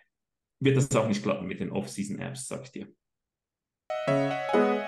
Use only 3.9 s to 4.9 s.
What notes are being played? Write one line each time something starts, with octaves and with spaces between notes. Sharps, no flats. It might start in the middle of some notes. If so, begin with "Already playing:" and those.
Already playing: D#5 E5 F#5
C#3 C#5 E5
D#5 F#5
G#5
G#3 B3 D#5 F#5